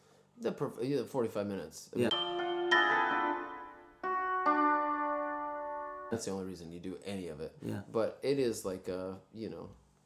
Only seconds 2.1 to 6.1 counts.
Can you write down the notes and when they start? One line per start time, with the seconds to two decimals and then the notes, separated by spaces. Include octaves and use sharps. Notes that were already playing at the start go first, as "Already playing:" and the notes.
2.11 F3 D5 E6 G7
2.39 F4 F#5
2.71 D4 E4 G#4 F#5 A6 A#6 G7
2.90 C4 A4 B4
3.11 D4 F4
4.03 F#4
4.46 D4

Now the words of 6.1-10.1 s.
that's the only reason you do any of it. Yeah. But it is like, uh, you know,